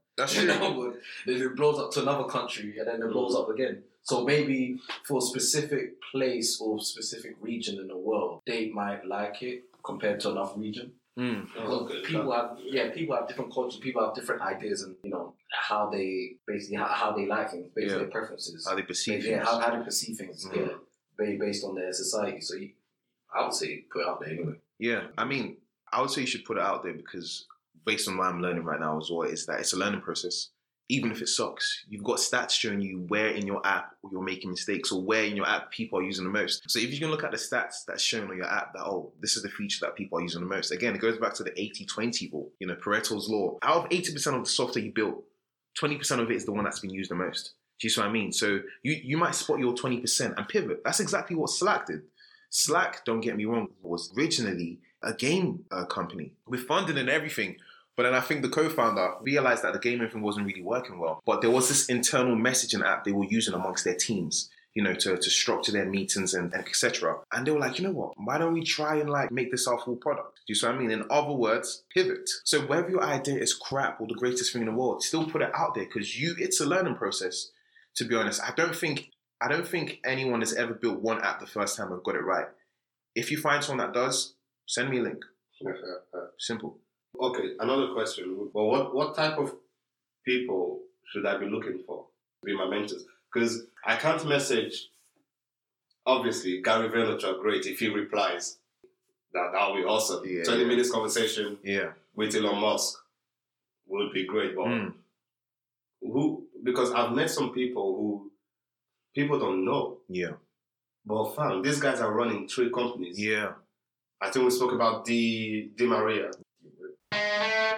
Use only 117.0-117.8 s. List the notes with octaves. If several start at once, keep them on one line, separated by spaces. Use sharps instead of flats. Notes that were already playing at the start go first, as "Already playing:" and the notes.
G#3
A3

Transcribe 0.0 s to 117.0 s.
that's true. then it blows up to another country, and then it blows up again. So maybe for a specific place or specific region in the world, they might like it compared to another region. Mm. Oh. People have yeah, people have different cultures, people have different ideas, and you know how they basically how, how they like things, based on Yeah. their preferences. How they perceive yeah, things. how, how they perceive things. Mm. Yeah, ba- based on their society. So you, I would say put it out there anyway. Yeah, I mean, I would say you should put it out there because based on what I'm learning right now as well, is that it's a learning process. Even if it sucks, you've got stats showing you where in your app you're making mistakes or where in your app people are using the most. So if you can look at the stats that's shown on your app that, oh, this is the feature that people are using the most. Again, it goes back to the 80-20 rule, you know, Pareto's law. Out of 80% of the software you built, 20% of it is the one that's been used the most. Do you see what I mean? So you, you might spot your 20% and pivot. That's exactly what Slack did. Slack, don't get me wrong, was originally a game uh, company with funding and everything. But then I think the co-founder realized that the gaming thing wasn't really working well. But there was this internal messaging app they were using amongst their teams, you know, to, to structure their meetings and, and etc. And they were like, you know what? Why don't we try and like make this our full product? Do you see what I mean? In other words, pivot. So whether your idea is crap or the greatest thing in the world, still put it out there because you it's a learning process. To be honest, I don't think I don't think anyone has ever built one app the first time and got it right. If you find someone that does, send me a link. Simple. Okay, another question. Well, what what type of people should I be looking for to be my mentors? Because I can't message. Obviously, Gary Vaynerchuk, great if he replies. That that'll be awesome. Yeah. Twenty minutes conversation Yeah. with Elon Musk would be great. But Mm. who? Because I've met some people who people don't know. Yeah. But fam, these guys are running three companies. Yeah. I think we spoke about Di Di Maria.